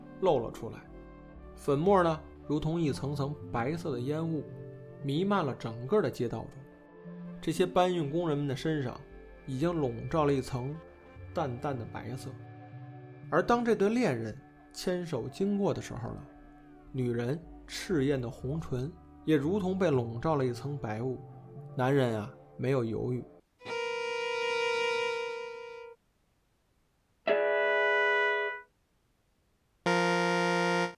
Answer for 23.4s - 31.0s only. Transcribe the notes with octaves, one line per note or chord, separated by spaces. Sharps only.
A#4 B4
G#4 B4 D5 E5
F3 A#4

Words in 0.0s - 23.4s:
漏了出来，粉末呢，如同一层层白色的烟雾。弥漫了整个的街道中，这些搬运工人们的身上已经笼罩了一层淡淡的白色。而当这对恋人牵手经过的时候呢，女人赤艳的红唇也如同被笼罩了一层白雾。男人啊，没有犹豫，